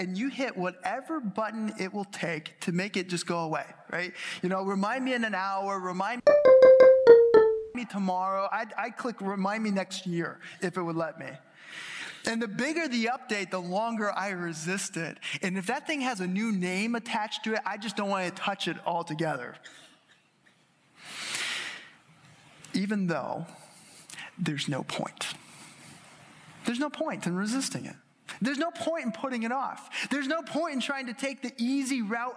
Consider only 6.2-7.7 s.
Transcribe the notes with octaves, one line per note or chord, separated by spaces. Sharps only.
D5
C5
C5
C5
A#4
A4